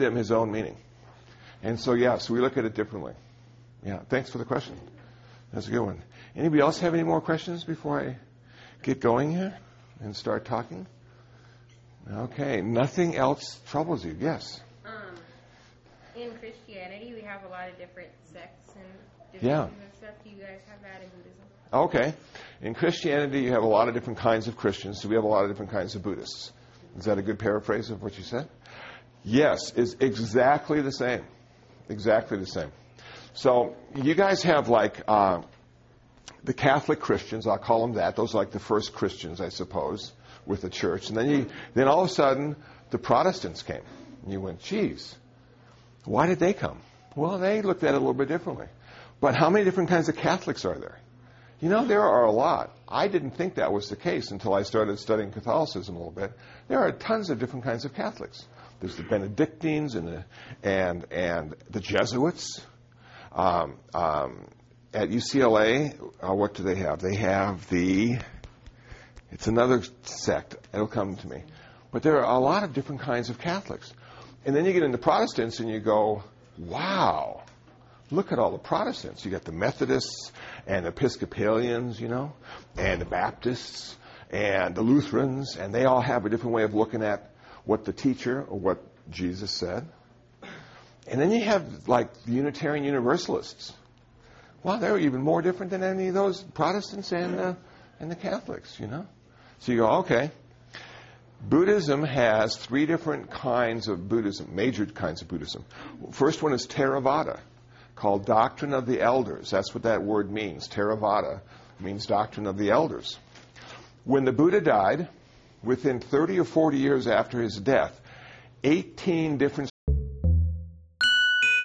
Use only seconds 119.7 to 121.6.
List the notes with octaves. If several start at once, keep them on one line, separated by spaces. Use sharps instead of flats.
C#2
E2
F#6 F#7
D#7